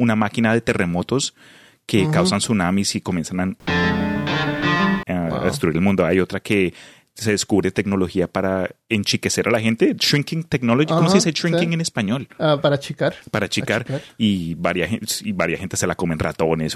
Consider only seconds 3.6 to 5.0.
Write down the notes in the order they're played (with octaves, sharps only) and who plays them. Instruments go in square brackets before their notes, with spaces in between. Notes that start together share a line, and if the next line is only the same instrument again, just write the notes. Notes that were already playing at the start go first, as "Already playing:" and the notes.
[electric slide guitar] F2 [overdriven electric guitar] D3
[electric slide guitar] G#3
D4
D3
[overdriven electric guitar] F3
[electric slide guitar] D3 [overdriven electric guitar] D#3
[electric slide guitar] D4
[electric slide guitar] D3 [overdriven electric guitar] F3
[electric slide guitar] G3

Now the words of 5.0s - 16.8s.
a, a Wow. destruir el mundo. Hay otra que se descubre tecnología para enchiquecer a la gente. Shrinking technology. ¿Cómo se dice shrinking sí. en español? ah, para chicar. para achicar Achicar. y varias, y varias gente se la comen ratones